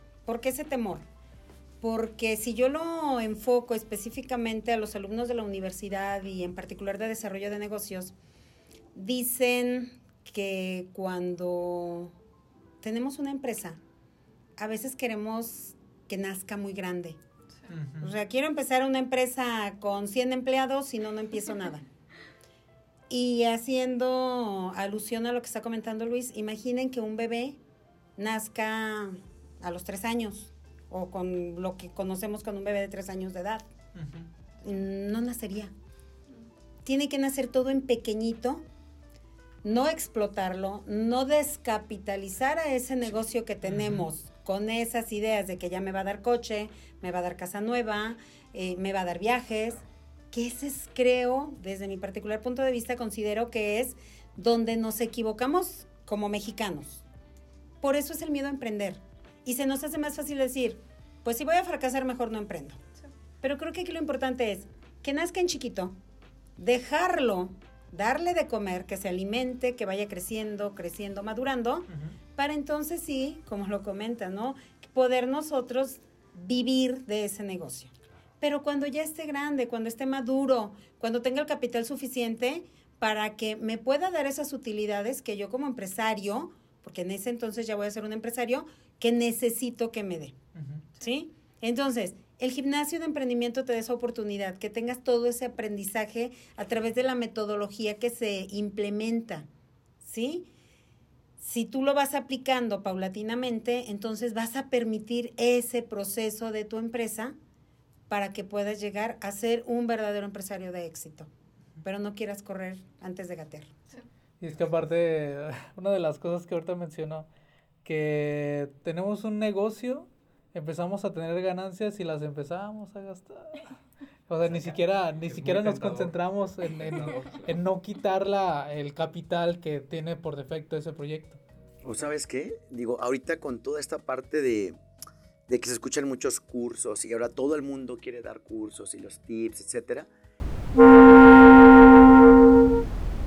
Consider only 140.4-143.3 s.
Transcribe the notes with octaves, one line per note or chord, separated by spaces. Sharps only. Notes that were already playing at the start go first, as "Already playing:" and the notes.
C4 A#4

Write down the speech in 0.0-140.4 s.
¿Por qué ese temor? Porque si yo lo enfoco específicamente a los alumnos de la universidad y en particular de desarrollo de negocios, dicen que cuando tenemos una empresa, a veces queremos que nazca muy grande o sea, quiero empezar una empresa con 100 empleados y no, no empiezo nada. Y haciendo alusión a lo que está comentando Luis, imaginen que un bebé nazca a los tres años o con lo que conocemos con un bebé de tres años de edad. No nacería. Tiene que nacer todo en pequeñito, no explotarlo, no descapitalizar a ese negocio que tenemos con esas ideas de que ya me va a dar coche, me va a dar casa nueva, eh, me va a dar viajes, que ese es, creo, desde mi particular punto de vista, considero que es donde nos equivocamos como mexicanos. Por eso es el miedo a emprender. Y se nos hace más fácil decir, pues si voy a fracasar, mejor no emprendo. Pero creo que aquí lo importante es que nazca en chiquito, dejarlo, darle de comer, que se alimente, que vaya creciendo, creciendo, madurando para entonces sí, como lo comenta, ¿no? Poder nosotros vivir de ese negocio. Pero cuando ya esté grande, cuando esté maduro, cuando tenga el capital suficiente para que me pueda dar esas utilidades que yo como empresario, porque en ese entonces ya voy a ser un empresario, que necesito que me dé. ¿Sí? Entonces, el gimnasio de emprendimiento te da esa oportunidad, que tengas todo ese aprendizaje a través de la metodología que se implementa. ¿Sí? si tú lo vas aplicando paulatinamente, entonces vas a permitir ese proceso de tu empresa para que puedas llegar a ser un verdadero empresario de éxito. Pero no quieras correr antes de gatear. Y es que aparte, una de las cosas que ahorita mencionó, que tenemos un negocio, empezamos a tener ganancias y las empezamos a gastar. O sea, ni siquiera, ni siquiera nos concentramos en, en, no quitar la, el capital que tiene por defecto ese proyecto. ¿O sabes qué? Digo, ahorita con toda esta parte de, de que se escuchan muchos cursos y ahora todo el mundo quiere dar cursos y los tips, etcétera,